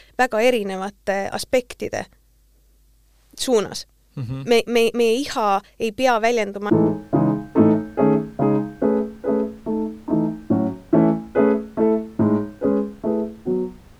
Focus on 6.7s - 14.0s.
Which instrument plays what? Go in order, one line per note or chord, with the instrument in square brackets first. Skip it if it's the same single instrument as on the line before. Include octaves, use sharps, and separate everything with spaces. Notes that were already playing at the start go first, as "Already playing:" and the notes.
[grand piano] A2 E3 G#3 D#4 A4
C#3 E3 G#3 D#4
A2 E3 A3 D#4 A4
D#3 A3 C#4 G#4
C#3 G#3 D#4 G#4
A3 C#4 G#4 B4
A3 C#4 G#4 B4
A3 D#4 A4
E3 A3 D#4
A2 F#3 C#4 F#4
E3 A3 C#4 E4
A3 C#4 G#4 B4
A3 E4 A4
A2 G#3 D#4
G#3 C#4 G#4 B4
A3 E4 G#4 B4
F#3 B3 F#4